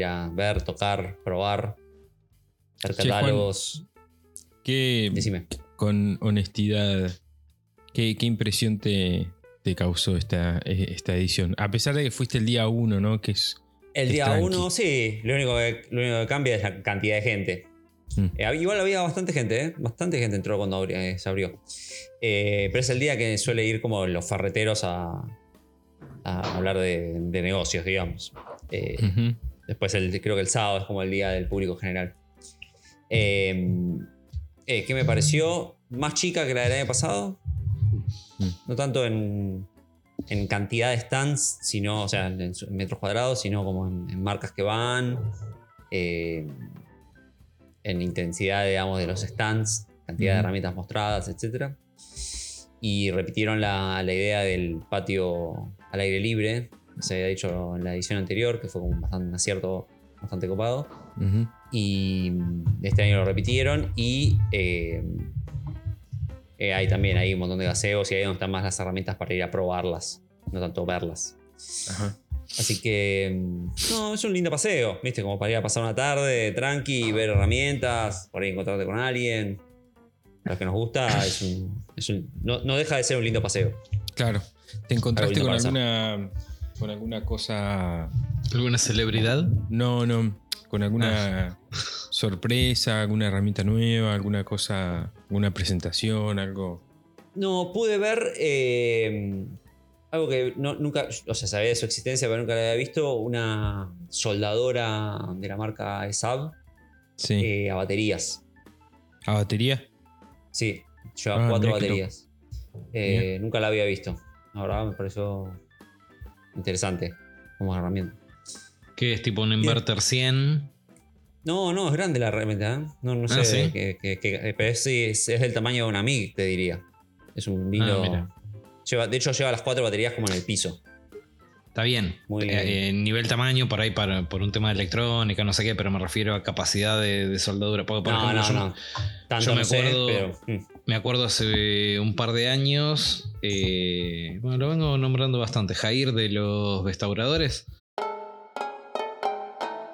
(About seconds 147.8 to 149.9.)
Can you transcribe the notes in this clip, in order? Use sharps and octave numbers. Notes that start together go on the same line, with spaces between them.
G#3 A4
C#4 G#4
A4 D#5
G#3 G5
E3 A3 D#4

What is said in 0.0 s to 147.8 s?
a ver, tocar, probar, ver catálogos. ¿Qué, Decime. con honestidad, ¿qué, qué impresión te, te causó esta, esta edición? A pesar de que fuiste el día 1, ¿no? Que es. El día tranqui. 1, sí, lo único, que, lo único que cambia es la cantidad de gente. Mm. Eh, igual había bastante gente, ¿eh? Bastante gente entró cuando abri- eh, se abrió. Eh, pero es el día que suele ir como los ferreteros a, a hablar de, de negocios, digamos. Después el, creo que el sábado es como el día del público general. Eh, ¿Qué me pareció? Más chica que la del año pasado. Mm. No tanto en, en cantidad de stands, sino, o sea, en, metros cuadrados, sino como en, en marcas que van. En intensidad, digamos, de los stands, cantidad de herramientas mostradas, etc. Y repitieron la, la idea del patio al aire libre, que se había dicho en la edición anterior, que fue como bastante, un acierto bastante copado. Y mm, este año lo repitieron y eh, eh, hay también hay un montón de gaseos y ahí donde están más las herramientas para ir a probarlas, no tanto verlas. Ajá. Así que, mm, no, es un lindo paseo, ¿viste? Como para ir a pasar una tarde tranqui, ver herramientas, por ahí encontrarte con alguien. A los que nos gusta, es un, es un- no, no deja de ser un lindo paseo. Claro. ¿Te encontraste con alguna, con alguna cosa ¿Alguna celebridad? No, no. Con alguna sorpresa, alguna herramienta nueva, alguna cosa, alguna presentación, algo. No, pude ver eh, algo que no- nunca, o sea, sabía de su existencia, pero nunca la había visto, una soldadora de la marca ESAB Sí. eh, a baterías. ¿A batería? Sí, lleva Ah, cuatro qué baterías. Eh, nunca la había visto. La verdad me pareció interesante como herramienta. Que es tipo un inverter 100. No, no, es grande la herramienta. ¿eh? No, no sé, Ah, ¿sí? que- que- que- pero es, es, es del tamaño de una MIG, te diría. Es un lindo. Ah. Lleva, de hecho, lleva las cuatro baterías como en el piso. Está bien. Muy bien. Eh, en nivel tamaño, por ahí para, por un tema de electrónica, no sé qué, pero me refiero a capacidad de, de soldadura. Porque, por no, ejemplo, no, yo no. Tanto yo me no sé, acuerdo- pero. mm. me acuerdo hace un par de años, eh, bueno, lo vengo nombrando bastante, Jair de los restauradores